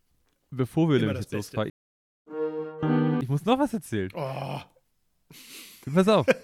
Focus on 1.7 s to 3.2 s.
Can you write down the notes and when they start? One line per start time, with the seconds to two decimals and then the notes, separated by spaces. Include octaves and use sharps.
2.29 D#3 A#4
2.83 D#3 B3 D4 G4